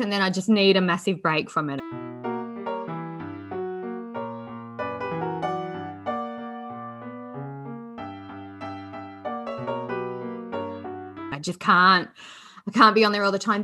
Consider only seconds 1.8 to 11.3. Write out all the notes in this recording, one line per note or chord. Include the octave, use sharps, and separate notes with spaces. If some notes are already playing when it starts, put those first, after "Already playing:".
Already playing: E4
B2
A#3 F#4 A#4
G3
A#4 C#5
E3 E4
G2
F#3 F#4
A#3
A#2 A#4 C#5
A#2
F#2 B4 D5
G4 B4
E3
F#4 A#4
F#3 D5 F#5
G2
A#3 D5 F#5
A#3
A#2
B3
C#3
A#3
G2 E5 G5
G2
G2 E5 G5
G2 E5 G5
A#3 D5 F#5
C#5 E5
B2
A#4 C#5
F#3 G4 B4
A#3
G2 A#4 C#5
G2 F#4
E4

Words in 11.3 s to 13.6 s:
I just can't I can't be on there all the time.